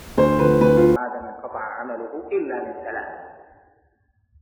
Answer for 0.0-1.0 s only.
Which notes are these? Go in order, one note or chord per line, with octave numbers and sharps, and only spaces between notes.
D2 C5
D3 F3 B4
D2 B4
F4